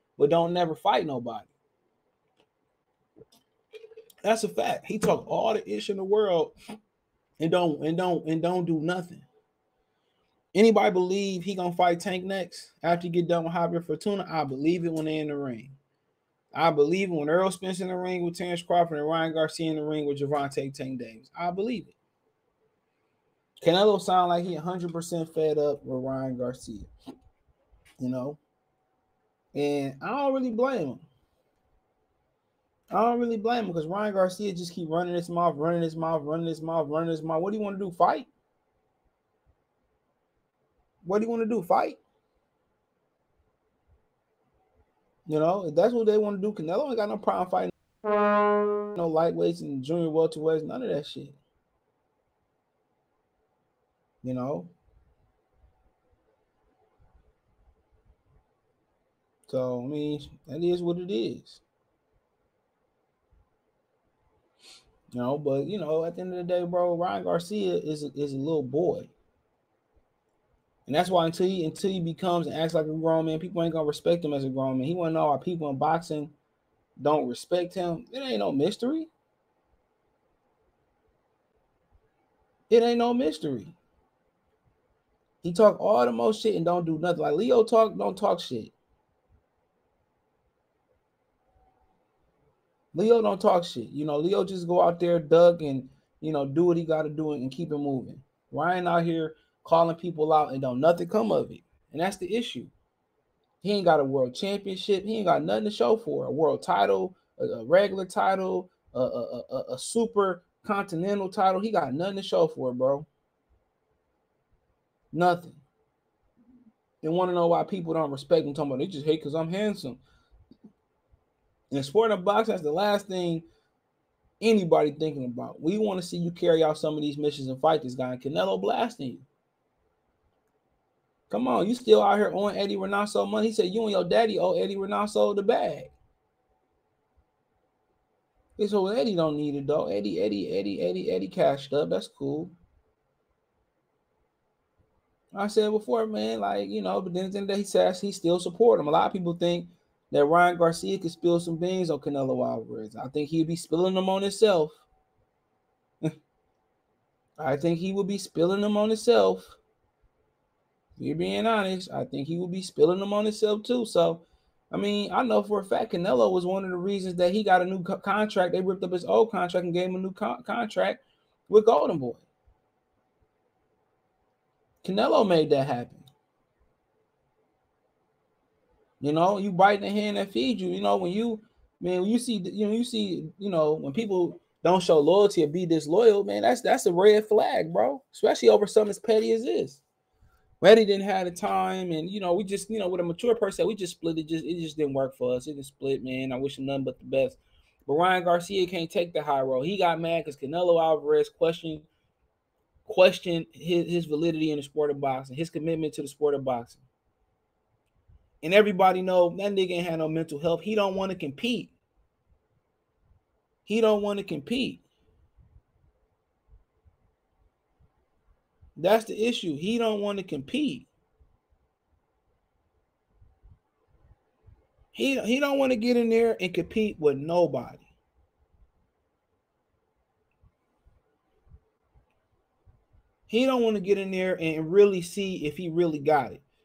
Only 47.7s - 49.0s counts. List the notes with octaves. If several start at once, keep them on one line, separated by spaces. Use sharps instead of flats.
G#3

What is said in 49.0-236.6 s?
no lightweights and junior welterweights, none of that shit. You know, So I mean, that is what it is. You know, but you know, at the end of the day, bro, Ryan Garcia is a, is a little boy, and that's why until he until he becomes and acts like a grown man, people ain't gonna respect him as a grown man. He wanna know why people in boxing don't respect him. It ain't no mystery. It ain't no mystery. He talk all the most shit and don't do nothing. Like Leo talk, don't talk shit. Leo don't talk shit. You know, Leo just go out there, Doug, and you know, do what he got to do and keep it moving. Ryan out here calling people out and don't nothing come of it, and that's the issue. He ain't got a world championship. He ain't got nothing to show for a world title, a, a regular title, a, a, a, a super continental title. He got nothing to show for, it, bro. Nothing. and want to know why people don't respect him. Talking about they just hate because I'm handsome. In sport and boxing, that's the last thing anybody thinking about. We want to see you carry out some of these missions and fight this guy. And Canelo blasting you. Come on, you still out here owing Eddie Reynoso money. He said you and your daddy owe Eddie Reynoso the bag. He said, well, Eddie don't need it though. Eddie, Eddie, Eddie, Eddie, Eddie cashed up. That's cool. I said before, man, like you know, but then, then he says he still support him. A lot of people think that Ryan Garcia could spill some beans on Canelo Alvarez. I think he'd be spilling them on himself. I think he would be spilling them on himself. You're being honest, I think he would be spilling them on himself too. So, I mean, I know for a fact Canelo was one of the reasons that he got a new co- contract. They ripped up his old contract and gave him a new co- contract with Golden Boy. Canelo made that happen. You know, you bite the hand that feeds you. You know, when you man, when you see you know, you see, you know, when people don't show loyalty or be disloyal, man, that's that's a red flag, bro. Especially over something as petty as this. Reddy didn't have the time, and you know, we just, you know, with a mature person, we just split it. Just it just didn't work for us. It just split, man. I wish him nothing but the best. But Ryan Garcia can't take the high road. He got mad because Canelo Alvarez questioned questioned his, his validity in the sport of boxing, his commitment to the sport of boxing. And everybody know that nigga ain't had no mental health. He don't want to compete. He don't want to compete. That's the issue. He don't want to compete. He, he don't want to get in there and compete with nobody. He don't want to get in there and really see if he really got it.